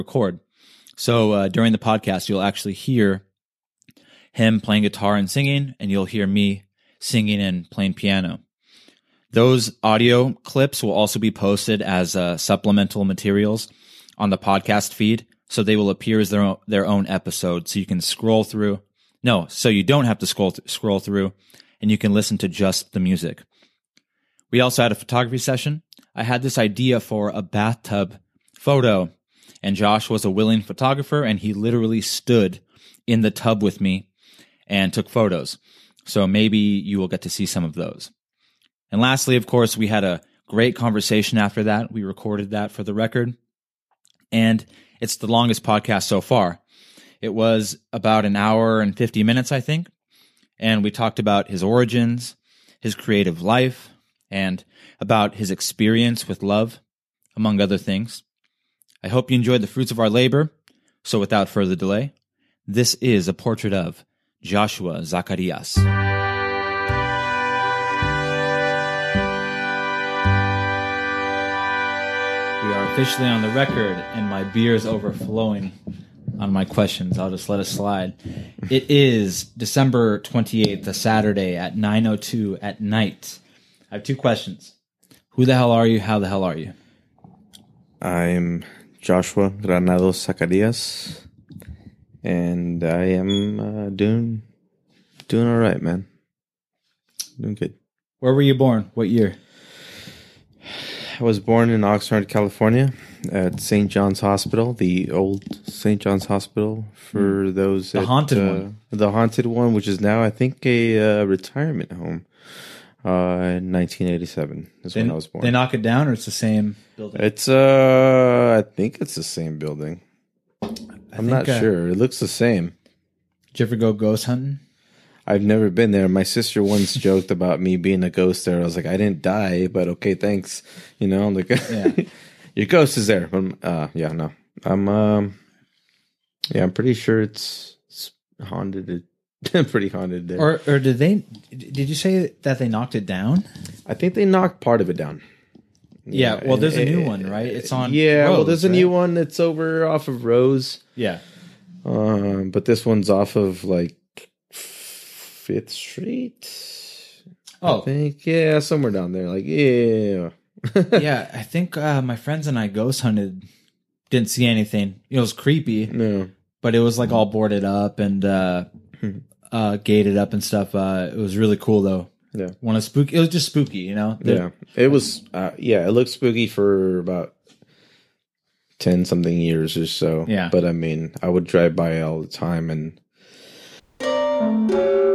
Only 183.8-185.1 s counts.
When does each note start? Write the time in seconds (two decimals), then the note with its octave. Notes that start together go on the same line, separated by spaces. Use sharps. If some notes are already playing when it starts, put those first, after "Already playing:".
184.00 C4 A#4 D5
184.40 A3
184.69 C#4 F#4 G4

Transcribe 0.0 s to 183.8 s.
record. So uh, during the podcast, you'll actually hear him playing guitar and singing, and you'll hear me singing and playing piano. Those audio clips will also be posted as uh, supplemental materials on the podcast feed, so they will appear as their own, their own episode. So you can scroll through. No, so you don't have to scroll th- scroll through, and you can listen to just the music. We also had a photography session. I had this idea for a bathtub photo, and Josh was a willing photographer, and he literally stood in the tub with me and took photos. So maybe you will get to see some of those. And lastly, of course, we had a great conversation after that. We recorded that for the record. And it's the longest podcast so far. It was about an hour and 50 minutes, I think. And we talked about his origins, his creative life, and about his experience with love, among other things. I hope you enjoyed the fruits of our labor. So without further delay, this is a portrait of Joshua Zacarias. We are officially on the record, and my beer is overflowing on my questions. I'll just let it slide. It is December 28th, a Saturday at 9.02 at night. I have two questions. Who the hell are you? How the hell are you? I'm Joshua Granados Zacarias, and I am uh, doing doing all right, man. Doing good. Where were you born? What year? I was born in Oxnard, California, at St. John's Hospital, the old St. John's Hospital for those The that, haunted uh, one. the haunted one, which is now I think a uh, retirement home. Uh, in 1987 is They, when I was born. they knock it down, or it's the same building? It's uh, I think it's the same building. I'm think, not uh, sure. It looks the same. Did you ever go ghost hunting? I've never been there. My sister once joked about me being a ghost there. I was like, I didn't die, but okay, thanks. You know, I'm like, Yeah. your ghost is there. But, uh, yeah, no, I'm, um, yeah, I'm pretty sure it's, haunted it's haunted. pretty haunted there. Or or did they? Did you say that they knocked it down? I think they knocked part of it down. Yeah. well, there's a new one, right? It's on. Yeah, well, Rose, there's a right? new one that's over off of Rose. Yeah. Um, but this one's off of like Fifth Street. Oh, I think yeah, somewhere down there. Like yeah, yeah. I think uh, my friends and I ghost hunted. Didn't see anything. It was creepy, no, but it was like all boarded up and uh, uh, gated up and stuff. Uh, it was really cool though. Yeah, One of spooky. It was just spooky, you know. The- yeah. It was uh, yeah, it looked spooky for about ten something years or so. Yeah. but I mean, I would drive by all the time and.